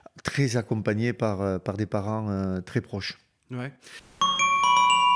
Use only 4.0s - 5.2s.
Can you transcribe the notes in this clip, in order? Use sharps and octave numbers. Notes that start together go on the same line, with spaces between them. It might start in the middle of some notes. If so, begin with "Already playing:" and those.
C#6
D7
B5
B5
F7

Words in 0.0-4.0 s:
très accompagné par, euh, des parents euh, très proches. Ouais.